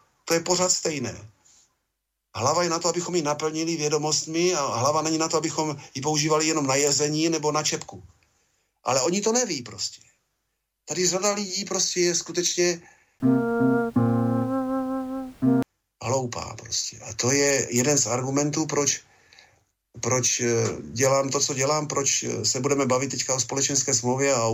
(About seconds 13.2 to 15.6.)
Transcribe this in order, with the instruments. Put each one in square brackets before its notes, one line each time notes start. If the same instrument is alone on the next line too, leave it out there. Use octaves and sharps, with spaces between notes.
[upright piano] C3 [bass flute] A#3
[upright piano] C3
[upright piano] A#2 [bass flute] C4
[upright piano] C3 [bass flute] A#3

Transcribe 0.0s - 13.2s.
to je pořád stejné. Hlava je na to, abychom ji naplnili vědomostmi a hlava není na to, abychom ji používali jenom na jezení nebo na čepku. Ale oni to neví prostě. Tady řada lidí prostě je skutečně